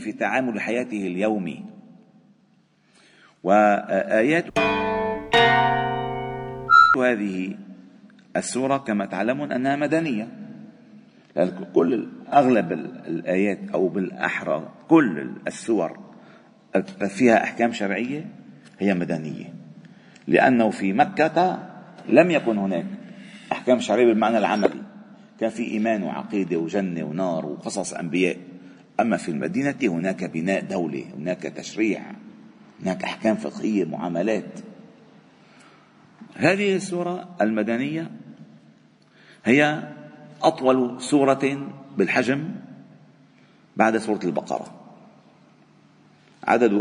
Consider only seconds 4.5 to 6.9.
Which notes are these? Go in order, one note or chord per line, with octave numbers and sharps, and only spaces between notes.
G2 A3
C3 A#3 F#5 A#5
E6 F6